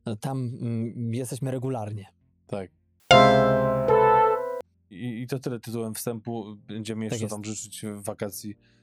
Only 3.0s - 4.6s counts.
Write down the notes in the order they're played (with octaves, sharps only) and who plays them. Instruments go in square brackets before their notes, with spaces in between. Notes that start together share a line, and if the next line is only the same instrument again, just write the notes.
[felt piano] C#2 C3 G#3 [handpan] C5 E5 [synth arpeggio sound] F5
[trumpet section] A4 [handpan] B4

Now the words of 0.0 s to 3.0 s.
Tam mm, jesteśmy regularnie. Tak.